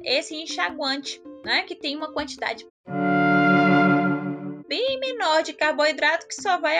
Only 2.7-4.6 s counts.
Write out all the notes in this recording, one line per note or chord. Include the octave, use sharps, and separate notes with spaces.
D3 F#3 F5